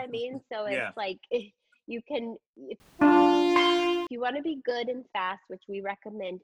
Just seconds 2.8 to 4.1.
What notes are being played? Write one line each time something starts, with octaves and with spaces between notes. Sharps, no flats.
D4 F4
C6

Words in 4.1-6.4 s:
you want to be good and fast, which we recommend,